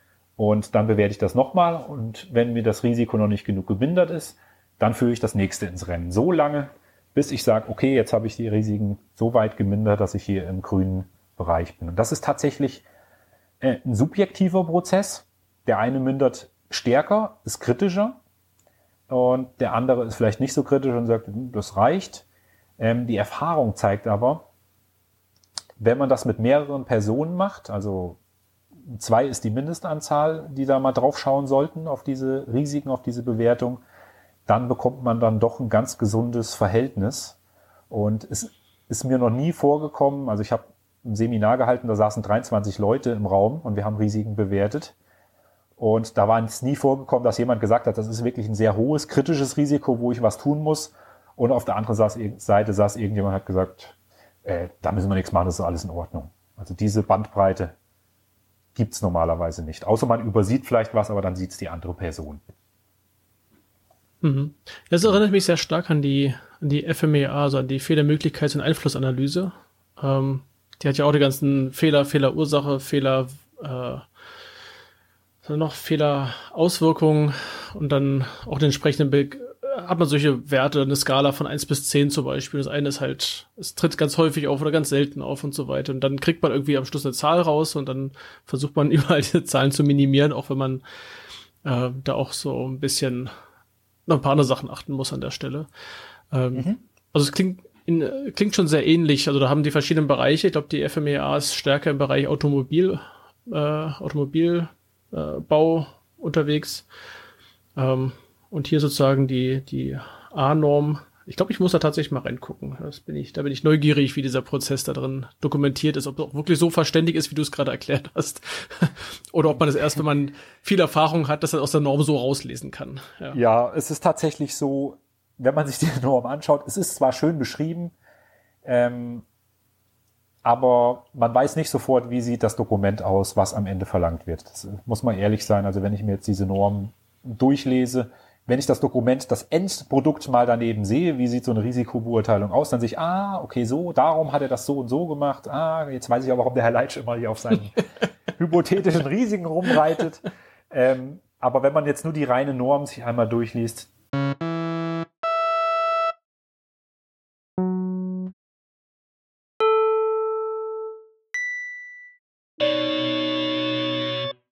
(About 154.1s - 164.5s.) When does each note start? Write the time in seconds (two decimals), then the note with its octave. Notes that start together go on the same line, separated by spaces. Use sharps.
154.13 C#3
154.41 E3
155.23 E5
157.58 F#3
159.60 A4
161.34 B6
162.61 B2 D#4 C#5 D5 A6